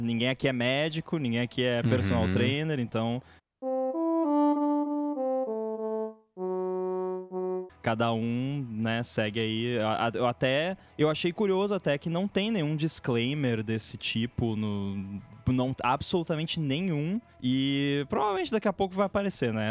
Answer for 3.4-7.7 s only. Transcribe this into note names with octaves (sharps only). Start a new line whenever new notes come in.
C4
E4
D4
D4
D4
C4
A3
A3
F#3
F#3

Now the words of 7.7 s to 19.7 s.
cada um, né, segue aí. Eu até eu achei curioso até que não tem nenhum disclaimer desse tipo no não absolutamente nenhum e provavelmente daqui a pouco vai aparecer, né?